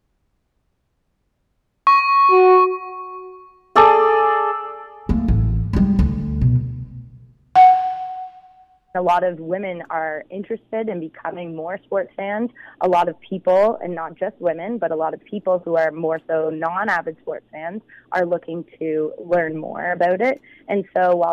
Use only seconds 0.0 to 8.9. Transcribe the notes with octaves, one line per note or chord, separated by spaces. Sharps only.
C#6
F#4
G#4 A4 D5
A3 A#3
A1
G3 G#3
D2
B2
F#5